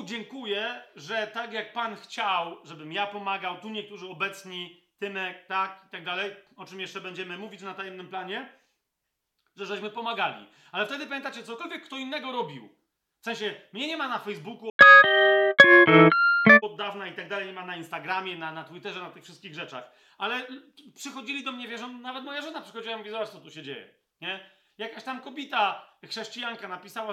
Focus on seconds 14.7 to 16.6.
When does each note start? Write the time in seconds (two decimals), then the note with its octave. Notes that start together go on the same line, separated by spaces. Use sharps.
14.81 C#5 D#6
15.04 G4 D#5
15.60 F4 C#5
15.87 E3 D#4 A4
16.12 F6
16.46 A3 D5